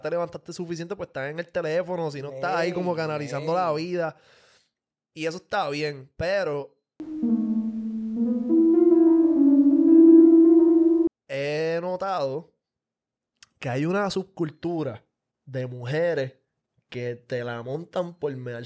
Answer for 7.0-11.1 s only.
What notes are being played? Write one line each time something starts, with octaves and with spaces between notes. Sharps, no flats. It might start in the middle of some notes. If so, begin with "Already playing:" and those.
Already playing: D#4
A#3
A3
A#3
B3
E4
F4
E4
D#4
D4
C#4
D4
E4
E4
F4
E4
F4
E4
F4
D#4
E4